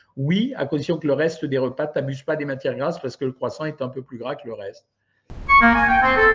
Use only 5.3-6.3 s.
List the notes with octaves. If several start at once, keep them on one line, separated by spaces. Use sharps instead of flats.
C#6
A#3
G#5
G5
C4
A4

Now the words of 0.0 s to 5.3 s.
Oui, à condition que le reste des repas, t'abuse pas des matières grasses parce que le croissant est un peu plus gras que le reste.